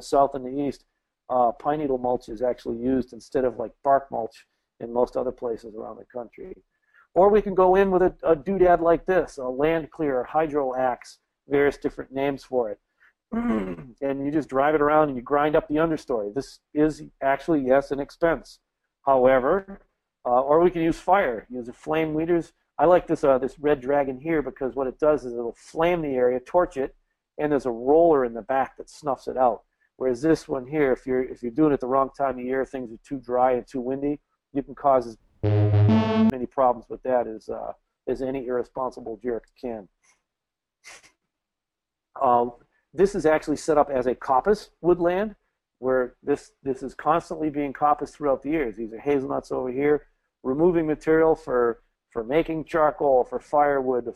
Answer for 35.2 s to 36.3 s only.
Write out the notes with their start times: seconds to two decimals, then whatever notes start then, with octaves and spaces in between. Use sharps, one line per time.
35.44 G#2
35.73 G#2
35.88 A3